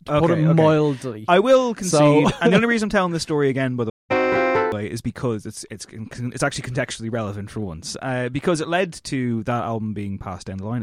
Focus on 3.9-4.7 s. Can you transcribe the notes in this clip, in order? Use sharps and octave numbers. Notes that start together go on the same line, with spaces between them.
C4 D#4 F#4
F4 G4 B4
A4 B4